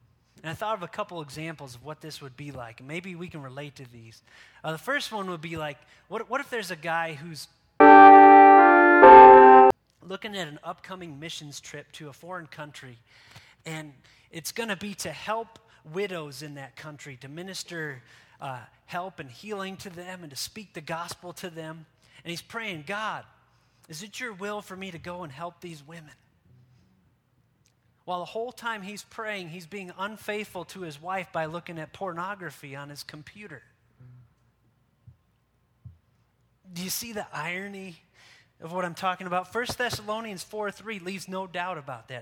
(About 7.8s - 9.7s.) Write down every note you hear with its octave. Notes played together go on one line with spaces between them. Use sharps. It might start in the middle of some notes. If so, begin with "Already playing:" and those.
Already playing: D4 G4 A4 D5 A5
G4
F4
C4 G4 C5 A5
C4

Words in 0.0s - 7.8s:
And I thought of a couple examples of what this would be like. Maybe we can relate to these. Uh, the first one would be like what, what if there's a guy who's